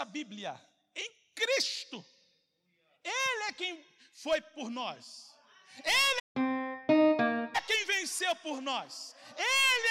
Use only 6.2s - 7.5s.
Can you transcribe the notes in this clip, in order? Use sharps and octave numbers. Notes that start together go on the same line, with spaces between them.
C4
D#4
A#3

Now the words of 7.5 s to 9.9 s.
é quem venceu por nós. Ele